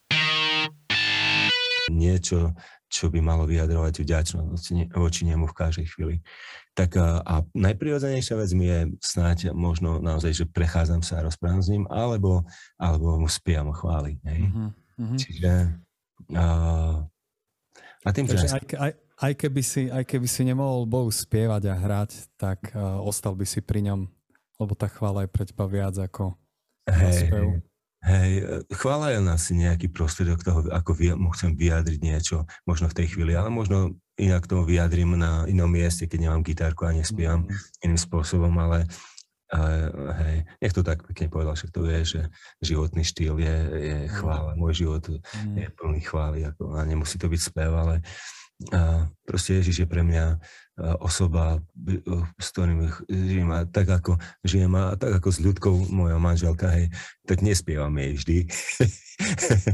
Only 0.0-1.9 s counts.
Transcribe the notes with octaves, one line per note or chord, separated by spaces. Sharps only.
D#3
G#2 A5
B4